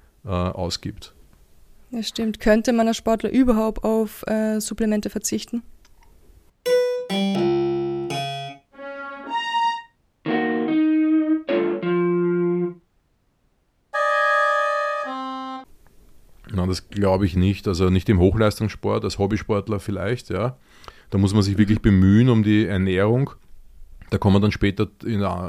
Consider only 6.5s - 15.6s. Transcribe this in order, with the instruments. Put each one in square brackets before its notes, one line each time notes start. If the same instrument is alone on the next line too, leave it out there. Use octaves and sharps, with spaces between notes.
[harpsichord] B4
G3
C#2
C#3
[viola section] C#4
A#5
[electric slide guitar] D#3 A#3 F#4
D#4
G2 A3 D4 F4 C#5
F3
[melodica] D5 D#5 G#5
C4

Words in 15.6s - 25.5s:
Na, das glaube ich nicht. Also nicht im Hochleistungssport, als Hobbysportler vielleicht, ja. Da muss man sich wirklich bemühen um die Ernährung. Da kommen wir dann später in,